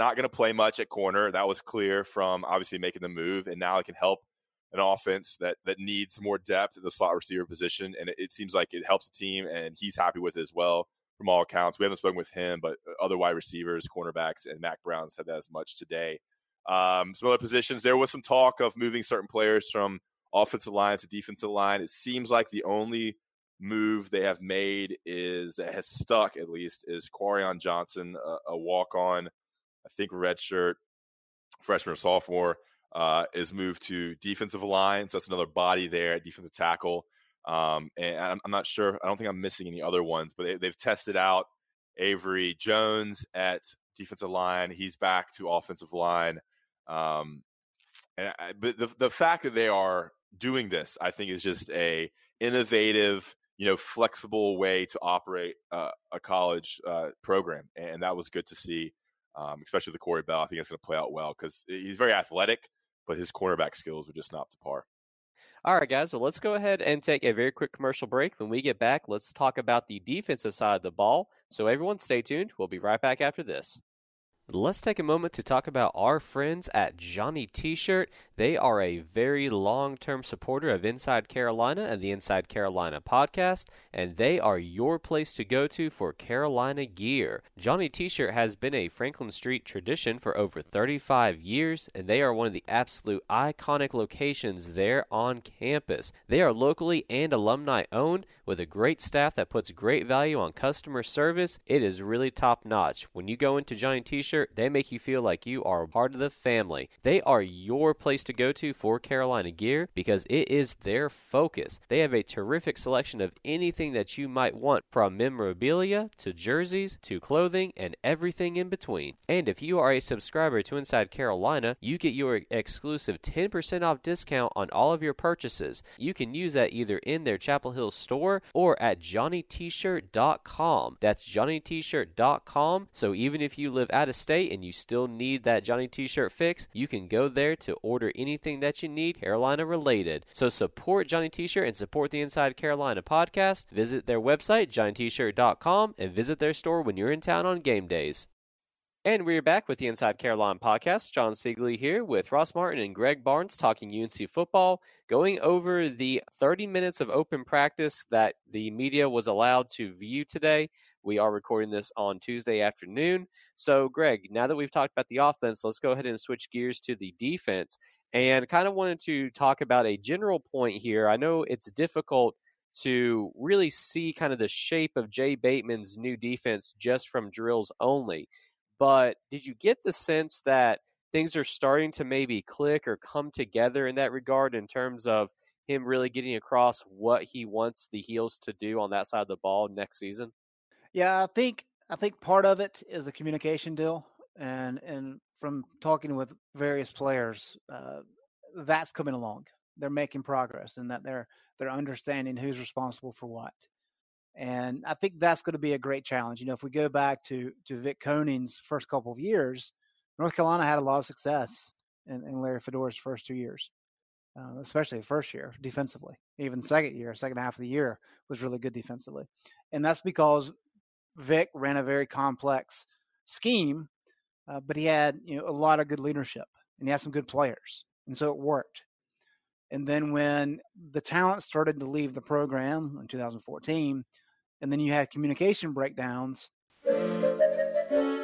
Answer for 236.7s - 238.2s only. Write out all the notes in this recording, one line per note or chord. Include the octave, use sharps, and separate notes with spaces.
F3 A3 D4 B4 C#5
B4 C#5
C5 D5
C#5 D#5
D5
C#5 D#5
D5 E5
C#4 F#4 A4 C5 D5